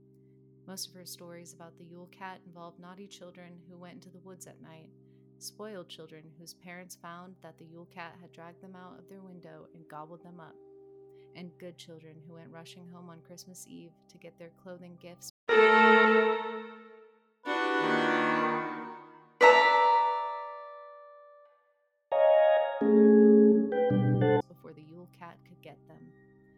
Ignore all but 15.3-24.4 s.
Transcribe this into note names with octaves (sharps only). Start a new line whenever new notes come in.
A3 A4 A#4
D4 E4 F#4 G4 B4 D5
D#3 A#3 F4 D5
B4 D5 E5 A#5
C#5 D#5 F5 G#5 A#5
A3 C#4 G#4
B4 G5
B2 G3 D4
A4 C5 F#5 A5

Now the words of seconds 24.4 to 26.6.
before the Yule Cat could get them.